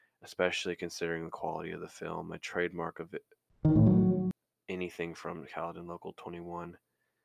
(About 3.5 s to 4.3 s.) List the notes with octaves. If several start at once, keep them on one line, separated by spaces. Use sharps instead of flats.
D#3
A2
F#3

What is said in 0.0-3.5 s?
especially considering the quality of the film, a trademark of